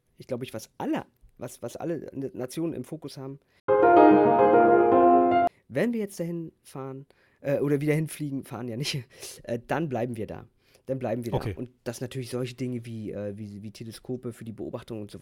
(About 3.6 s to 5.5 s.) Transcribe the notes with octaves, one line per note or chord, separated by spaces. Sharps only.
G#4 C5
F4 A#4
D#4 G#4
G#3
A#3
G#4 C5
F4 A#4
F4
G#4
C4 F4
F5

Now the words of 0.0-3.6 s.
ich glaube, ich, was alle, was, was alle Nationen im Fokus haben,